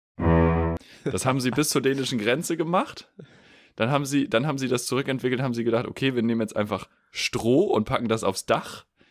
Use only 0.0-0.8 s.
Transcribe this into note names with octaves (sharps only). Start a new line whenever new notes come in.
E2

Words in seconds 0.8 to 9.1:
Das haben sie bis zur dänischen Grenze gemacht. Dann haben sie, dann haben sie das zurückentwickelt, haben sie gedacht, okay, wir nehmen jetzt einfach Stroh und packen das aufs Dach.